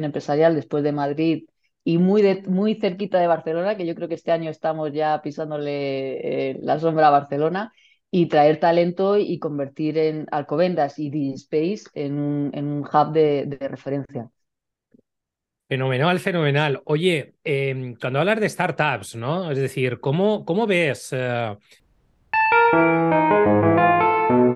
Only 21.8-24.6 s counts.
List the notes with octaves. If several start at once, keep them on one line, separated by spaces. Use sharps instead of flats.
A5
A#4
E3
D#4
G#3
G#2
E3
F4
A4
B2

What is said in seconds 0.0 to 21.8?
empresarial después de Madrid y muy, muy cerquita de Barcelona, que yo creo que este año estamos ya pisándole eh, la sombra a Barcelona, y traer talento y convertir en Alcobendas y DigiSpace en un, en un hub de, referencia. Fenomenal, fenomenal. Oye, em, cuando hablas de startups, ¿no? Es decir, ¿cómo, cómo ves eh,